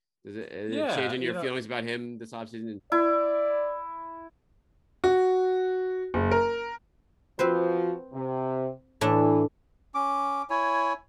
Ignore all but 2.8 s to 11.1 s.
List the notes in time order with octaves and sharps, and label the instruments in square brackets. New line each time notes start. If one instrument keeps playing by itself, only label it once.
[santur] E4 [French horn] D5
[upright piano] F#4
F#1
A#4
[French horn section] F3 F#4 [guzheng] C4 B4 C5
[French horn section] C3
[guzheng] A2 A3 D4 [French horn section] E3
[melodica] C#4 D6
E4 C#5 G#5